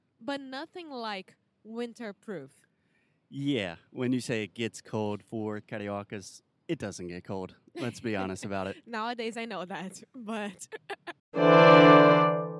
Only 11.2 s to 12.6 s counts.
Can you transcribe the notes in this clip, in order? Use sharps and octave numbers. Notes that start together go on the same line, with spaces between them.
D3 E3 D4 C5 D5